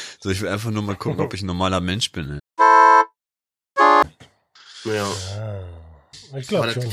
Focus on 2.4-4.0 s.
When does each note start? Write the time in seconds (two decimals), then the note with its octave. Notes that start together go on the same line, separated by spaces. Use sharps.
2.59 E4 A4 C5
3.77 D4 F4 G#4 C#5